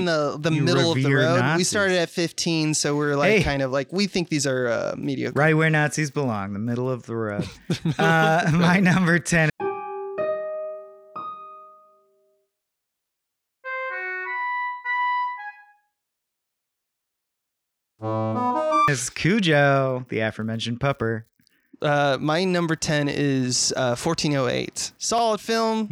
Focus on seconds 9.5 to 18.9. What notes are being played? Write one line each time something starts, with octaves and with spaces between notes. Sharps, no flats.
G4 G#5
D#5
D#6
C5
F#4
B5
B5
G#5
A2
B3
D#4
D6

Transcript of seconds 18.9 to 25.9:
is Cujo, the aforementioned pupper. Uh, my number ten is uh, fourteen oh eight. Solid film.